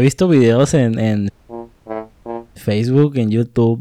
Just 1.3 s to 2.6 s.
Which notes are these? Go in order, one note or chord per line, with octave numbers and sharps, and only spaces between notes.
A#2
A2
A#2